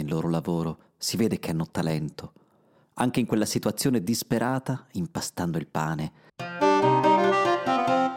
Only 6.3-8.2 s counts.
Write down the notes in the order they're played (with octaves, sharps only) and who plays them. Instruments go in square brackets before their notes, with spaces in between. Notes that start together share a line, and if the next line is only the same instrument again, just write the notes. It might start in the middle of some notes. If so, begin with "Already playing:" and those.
[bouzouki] F3
[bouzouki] G3 [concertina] D4
[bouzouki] C3 [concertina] D#4
[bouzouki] G3 [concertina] D#4
[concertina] F4
[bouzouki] D4
[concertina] G4
[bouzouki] F3 [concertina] F4
[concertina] C4 [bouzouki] F4
[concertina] B3
[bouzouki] F3 [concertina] C4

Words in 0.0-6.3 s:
il loro lavoro, si vede che hanno talento. Anche in quella situazione disperata, impastando il pane,